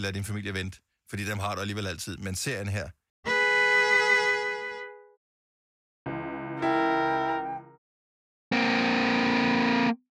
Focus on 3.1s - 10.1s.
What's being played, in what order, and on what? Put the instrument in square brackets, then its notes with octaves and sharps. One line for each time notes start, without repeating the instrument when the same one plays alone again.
[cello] G#4 B4
[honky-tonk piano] C#2 E3
[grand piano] E4 [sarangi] A#4 [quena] G5
[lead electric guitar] A#3 C4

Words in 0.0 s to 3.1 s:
lade din familie vente. Fordi dem har du alligevel altid. Men serien her,